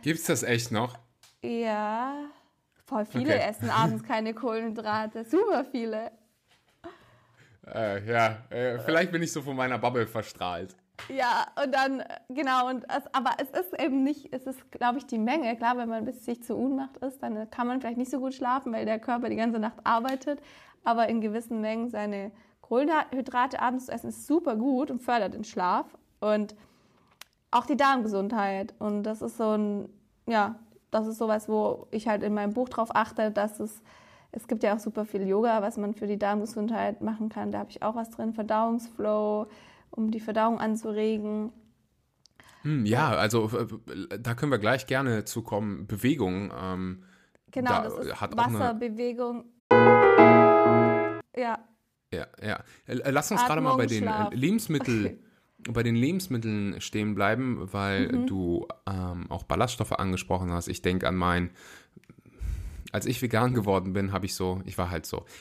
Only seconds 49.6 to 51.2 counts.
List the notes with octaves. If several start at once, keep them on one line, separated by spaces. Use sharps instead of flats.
A#2 G#4 B4
G#4 B4
G4 A#4
A#2 E4 G#4
A#2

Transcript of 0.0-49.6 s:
Gibt's das echt noch? Ja, voll viele okay. essen abends keine Kohlenhydrate, super viele. Äh, ja, äh, vielleicht bin ich so von meiner Bubble verstrahlt. Ja, und dann, genau, und es, aber es ist eben nicht, es ist, glaube ich, die Menge. Klar, wenn man bis sich zu Unmacht ist, dann kann man vielleicht nicht so gut schlafen, weil der Körper die ganze Nacht arbeitet. Aber in gewissen Mengen seine Kohlenhydrate abends zu essen ist super gut und fördert den Schlaf und auch die Darmgesundheit. Und das ist so ein, ja, das ist sowas, wo ich halt in meinem Buch drauf achte, dass es es gibt ja auch super viel Yoga, was man für die Darmgesundheit machen kann. Da habe ich auch was drin. Verdauungsflow, um die Verdauung anzuregen. Hm, ja, also äh, da können wir gleich gerne zu kommen. Bewegung. Ähm, genau, da das ist hat Wasserbewegung.